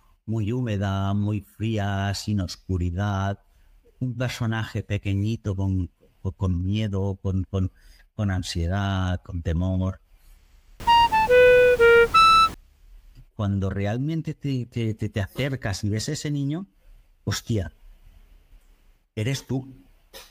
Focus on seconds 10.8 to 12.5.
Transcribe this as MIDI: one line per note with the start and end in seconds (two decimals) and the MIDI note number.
10.87 11.05 82
11.12 11.27 81
11.29 11.74 71
11.79 12.03 70
12.14 12.44 88